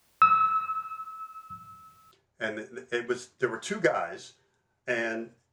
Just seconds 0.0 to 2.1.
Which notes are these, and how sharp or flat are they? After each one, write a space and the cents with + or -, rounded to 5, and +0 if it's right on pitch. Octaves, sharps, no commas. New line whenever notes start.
E6 -25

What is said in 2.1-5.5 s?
And it, was there were two guys, and